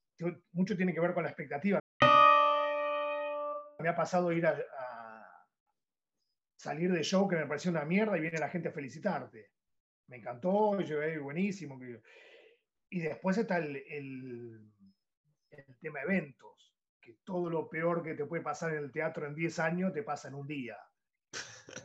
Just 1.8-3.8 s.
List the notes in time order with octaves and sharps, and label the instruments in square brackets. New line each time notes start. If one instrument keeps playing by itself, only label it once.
[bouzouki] D4 [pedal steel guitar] D#5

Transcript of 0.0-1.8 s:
Mucho tiene que ver con la expectativa.